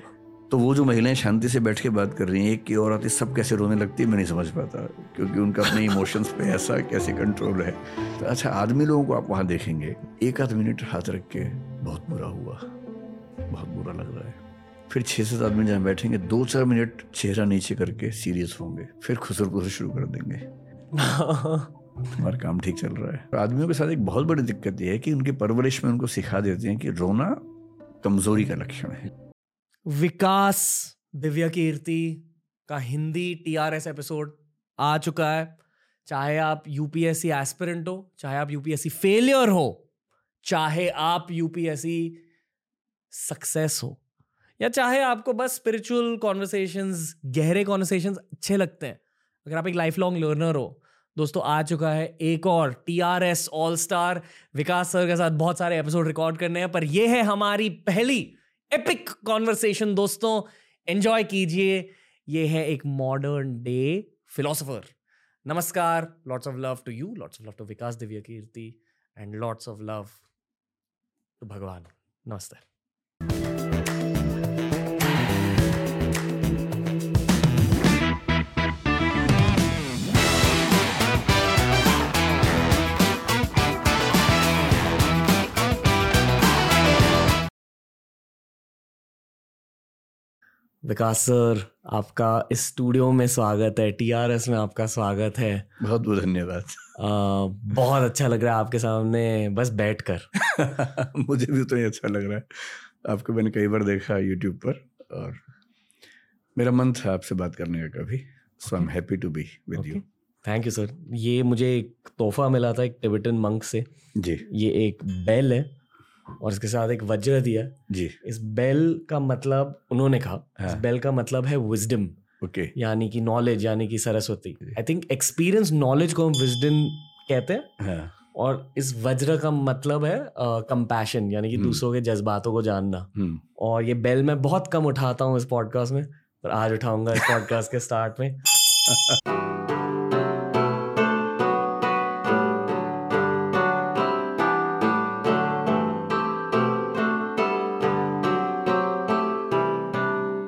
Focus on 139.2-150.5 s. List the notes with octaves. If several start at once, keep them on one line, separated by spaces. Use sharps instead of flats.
G2 E3 B3 F#4
G2 D3 G3
C3 F#3 C4
B2 A3 E4
A3 D4 A4 C5
F#3 B3 F#4
F#3 B3 F#4 B4
A2 G3 B3 D4
D3 F#3 B3
G2 D3 G3 D4
F#3 B3 D4 F#4
G3 C4 E4
E3 B3 D4 G4
A2 G3 D4 G4
D3 F#3 A3 D4
G2 E3 A3 C4
A3 C4 E4 G4
B2 A3 C4 G4
A3 D4 F#4 C5
G3 B3 E4 A4
G2 D3 G3 B3
F#3 C4 G4
F#3 C4 G4
A3 E4 G4
C3 E3 G3
C3 G3 D4